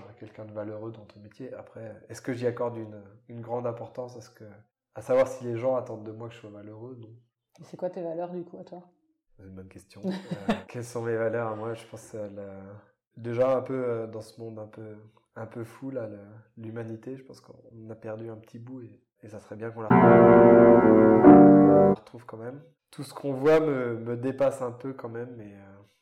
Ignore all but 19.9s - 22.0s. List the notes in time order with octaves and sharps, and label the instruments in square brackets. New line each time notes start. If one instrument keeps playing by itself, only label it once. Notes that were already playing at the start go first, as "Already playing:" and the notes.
Already playing: [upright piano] C2 B2 F#3 A3
[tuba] A#2
A2
[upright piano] D3 G3 A#3 D4 F#4
[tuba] G2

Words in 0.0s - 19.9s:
quelqu'un de valeureux dans ton métier. Après, est-ce que j'y accorde une, grande importance à ce que, à savoir si les gens attendent de moi que je sois malheureux Non. C'est quoi tes valeurs du coup à toi C'est une bonne question. euh, quelles sont mes valeurs? À moi Je pense déjà un peu euh, dans ce monde un peu un peu fou là, l'humanité. Je pense qu'on a perdu un petit bout et, et ça serait bien qu'on la